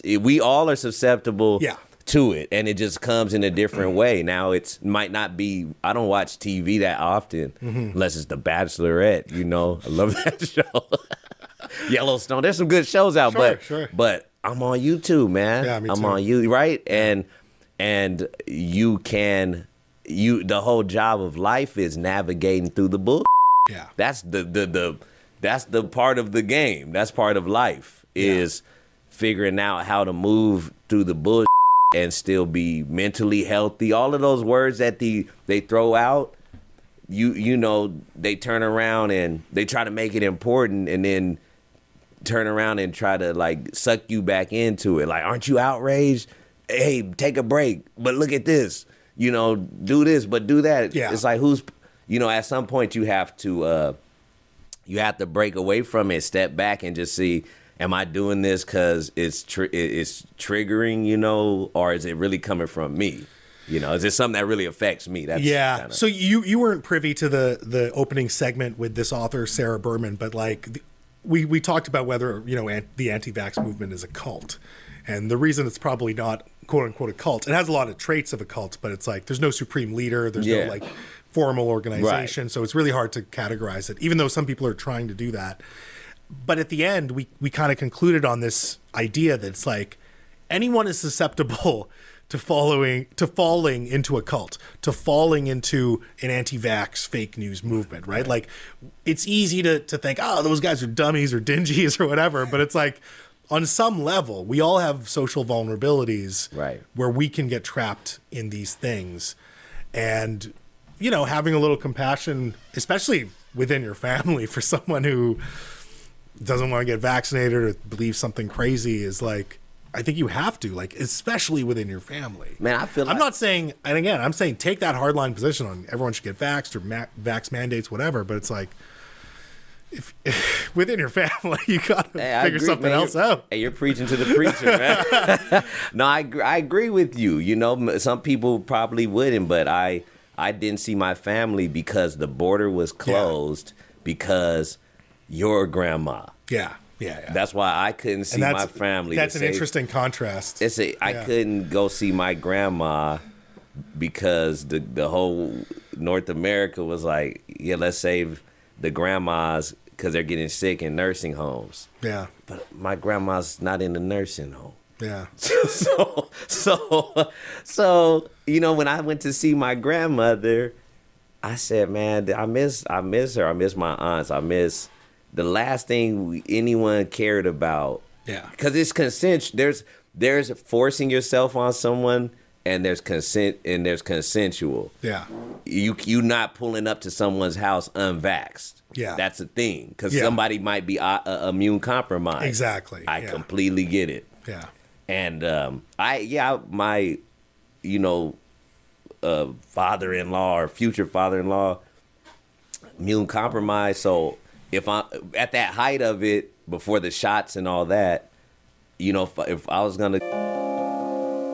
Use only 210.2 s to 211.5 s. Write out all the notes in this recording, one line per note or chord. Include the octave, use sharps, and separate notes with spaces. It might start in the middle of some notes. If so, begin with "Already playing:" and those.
Already playing: F3 D5
G#3
C#4
F3
F3
G#3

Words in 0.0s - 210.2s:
we all are susceptible Yeah. to it, and it just comes in a different way. Now it's might not be. I don't watch TV that often Mm-hmm. unless it's The Bachelorette. You know, I love that show. Yellowstone. There's some good shows out, Sure, but sure. but I'm on YouTube, man. Yeah, me I'm too. on you, right? And and you can you the whole job of life is navigating through the book. yeah That's the the the that's the part of the game. That's part of life is figuring out how to move through the bush and still be mentally healthy. All of those words that the they throw out, you you know, they turn around and they try to make it important and then turn around and try to like suck you back into it. Like, aren't you outraged? Hey, take a break. But look at this. You know, do this, but do that. Yeah. It's like who's you know, at some point you have to uh you have to break away from it, step back and just see am I doing this cuz it's tr- it's triggering, you know, or is it really coming from me? You know, is it something that really affects me? That's yeah kinda- so you you weren't privy to the the opening segment with this author sarah berman but like the, we we talked about whether you know an, the anti-vax movement is a cult, and the reason it's probably not quote unquote a cult. It has a lot of traits of a cult, but it's like there's no supreme leader. There's Yeah. no like formal organization, so it's really hard to categorize it. Even though some people are trying to do that, but at the end we we kind of concluded on this idea that it's like anyone is susceptible to following to falling into a cult to falling into an anti-vax fake news movement right, like it's easy to, to think oh those guys are dummies or dingies or whatever but it's like on some level we all have social vulnerabilities Right. where we can get trapped in these things and you know having a little compassion especially within your family for someone who doesn't want to get vaccinated or believes something crazy is like I think you have to like especially within your family. Man, I feel I'm not saying and again I'm saying take that hardline position on everyone should get vaxxed or ma- vax mandates whatever but it's like if, within your family you got to Hey, figure agree, something man. else out. Hey, you're preaching to the preacher, man. no, I agree, I agree with you. You know, some people probably wouldn't, but I I didn't see my family because the border was closed because your grandma. Yeah. Yeah. yeah. That's why I couldn't see my family. That's an say- interesting contrast. It's a, I Yeah. couldn't go see my grandma because the the whole North America was like, yeah, let's save the grandmas because they're getting sick in nursing homes. yeah. But my grandma's not in the nursing home. Yeah. so so so you know when I went to see my grandmother, I said, man, I miss I miss her. I miss my aunts. I miss the last thing we, anyone cared about. Yeah. Because it's consent. There's there's forcing yourself on someone, and there's consent, and there's consensual. Yeah. You you not pulling up to someone's house unvaxxed. Yeah. that's a thing because Yeah. somebody might be uh, uh, immune compromised. Exactly, I yeah. completely get it. Yeah. And um, I, yeah, my, you know, uh, father-in-law or future father-in-law, immune compromised. So if I at that height of it before the shots and all that, you know, if, if I was gonna